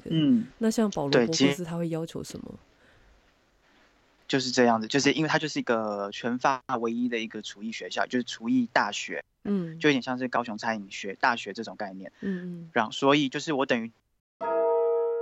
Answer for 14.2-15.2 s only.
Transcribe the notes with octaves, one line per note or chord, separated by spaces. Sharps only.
G#4 A#4 E5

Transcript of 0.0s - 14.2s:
嗯，那像保罗博士他会要求什么？就是这样子，就是因为它就是一个全法唯一的一个厨艺学校，就是厨艺大学。嗯，就有点像是高雄餐饮学大学这种概念。嗯嗯。然后，所以就是我等于